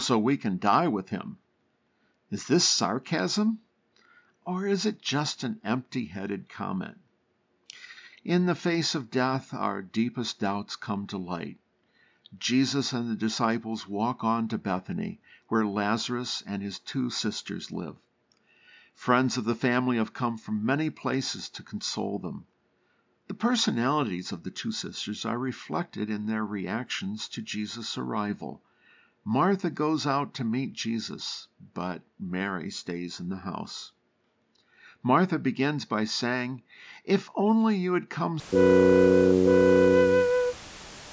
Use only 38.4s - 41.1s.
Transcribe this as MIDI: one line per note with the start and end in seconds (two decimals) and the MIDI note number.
38.53 40.20 42
38.53 39.31 71
39.45 40.49 71